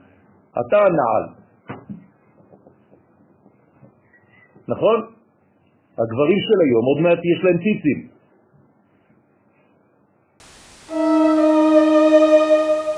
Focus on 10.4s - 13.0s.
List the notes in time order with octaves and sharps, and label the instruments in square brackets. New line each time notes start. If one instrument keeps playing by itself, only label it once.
[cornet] D#4 [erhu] E5
[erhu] D#5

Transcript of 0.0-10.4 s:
אתה הנעל, נכון? הגברים של היום עוד מעט יש להם ציצים.